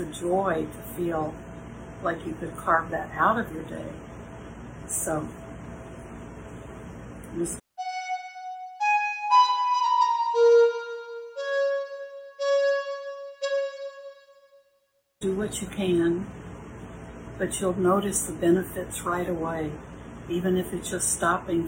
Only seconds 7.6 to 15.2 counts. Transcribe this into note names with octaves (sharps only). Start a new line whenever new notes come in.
F#5
G#5
B5
B5
A#5
A#5
A#4
C#5
C#5
C#5